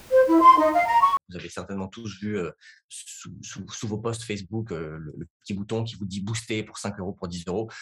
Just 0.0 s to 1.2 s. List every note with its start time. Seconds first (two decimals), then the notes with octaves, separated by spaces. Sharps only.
0.11 C5
0.27 E4
0.41 C6
0.57 D#4
0.73 F5
0.86 A#5
1.01 C#6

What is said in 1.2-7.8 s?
Vous avez certainement tous vu euh, sous, sous, sous, vos posts Facebook euh, le, petit bouton qui vous dit booster pour 5 euros, pour 10 euros.